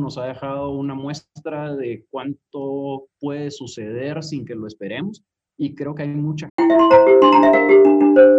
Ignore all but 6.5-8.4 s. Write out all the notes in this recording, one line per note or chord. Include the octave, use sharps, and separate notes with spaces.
E4 G5
E5
E4 C6
C5 A#5
G4
D4 C6
A#5
D4
E5
A#4 F5
G4
D4
D4
C5